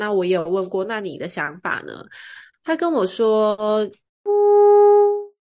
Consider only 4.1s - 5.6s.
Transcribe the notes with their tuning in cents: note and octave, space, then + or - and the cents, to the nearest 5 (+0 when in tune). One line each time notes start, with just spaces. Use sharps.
G#4 -15